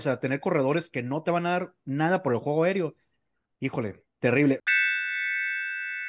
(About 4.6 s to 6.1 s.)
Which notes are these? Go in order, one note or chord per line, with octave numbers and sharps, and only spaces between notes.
F#6 G6 A6 B6 C#7 E7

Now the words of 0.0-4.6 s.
O sea, tener corredores que no te van a dar nada por el juego aéreo. Híjole, Terrible.